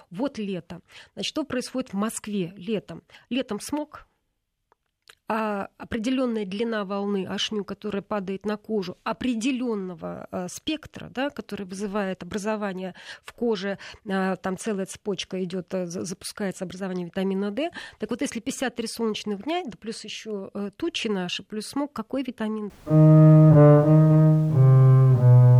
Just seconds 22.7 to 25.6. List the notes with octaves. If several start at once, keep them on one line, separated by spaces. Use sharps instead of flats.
D#3
D3
D#3
C3
B2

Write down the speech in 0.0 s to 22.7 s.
Вот лето. Значит, что происходит в Москве летом? Летом смог, а определенная длина волны ашню, которая падает на кожу, определенного а, спектра, да, который вызывает образование в коже, а, там целая цепочка идет, а, запускается образование витамина D. Так вот, если 53 солнечных дня, да плюс еще тучи наши, плюс смог, какой витамин